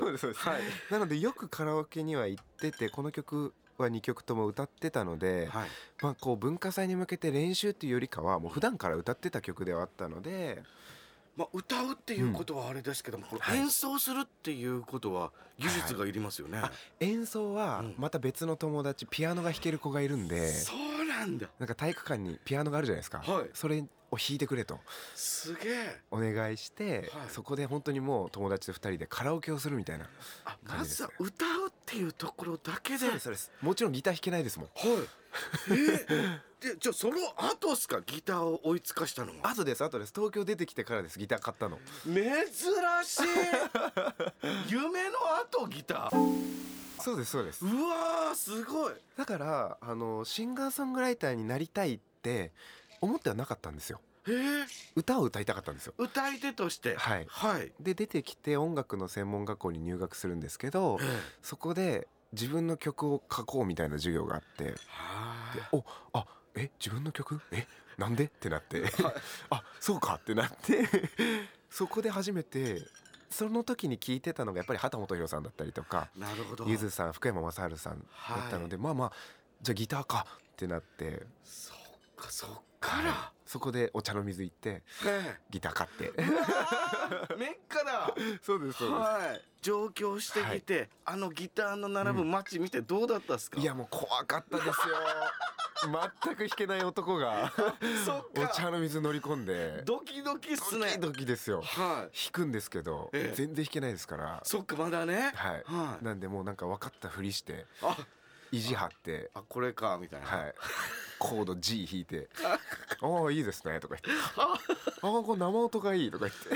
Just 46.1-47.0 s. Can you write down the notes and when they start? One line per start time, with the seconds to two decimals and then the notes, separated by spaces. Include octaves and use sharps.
46.12 F#3 C4 D4 A4 A5